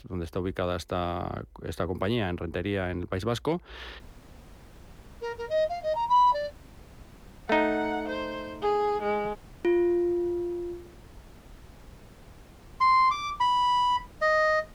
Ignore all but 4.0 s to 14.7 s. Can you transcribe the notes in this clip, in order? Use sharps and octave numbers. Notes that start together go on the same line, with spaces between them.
A#4
A#4
D#5
F5
D#5
A#5
B5
D5
A3 D#4 F#5
C5
G#4
G#3
F4
C6
D6
B5
D#5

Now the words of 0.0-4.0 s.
donde está ubicada esta, esta compañía en Rentería en el País Vasco